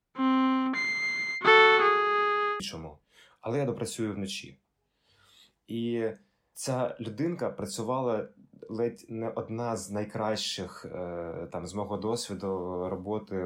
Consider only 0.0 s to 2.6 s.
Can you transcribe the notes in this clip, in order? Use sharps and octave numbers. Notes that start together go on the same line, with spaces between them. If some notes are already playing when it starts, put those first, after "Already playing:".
C4
C7
F#4 A4
G#4